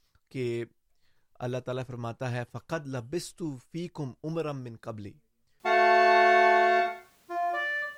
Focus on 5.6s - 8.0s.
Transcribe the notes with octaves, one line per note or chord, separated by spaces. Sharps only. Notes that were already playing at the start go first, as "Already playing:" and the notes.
A3 F#4 F5 F#5 A5
F4
D5